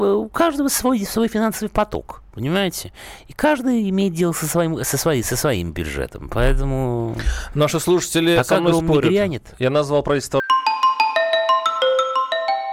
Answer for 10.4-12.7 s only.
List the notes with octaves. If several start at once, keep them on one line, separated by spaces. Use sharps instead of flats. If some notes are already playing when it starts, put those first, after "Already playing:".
Already playing: G6
C6
A5
C6
A5
E5
E5
C6
E6
C5
E6
C6
E5
G5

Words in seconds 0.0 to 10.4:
у каждого свой, свой финансовый поток. Понимаете? И каждый имеет дело со своим, со своим, со своим бюджетом. Поэтому... Наши слушатели Пока со мной спорят. Грянет. Я назвал правительство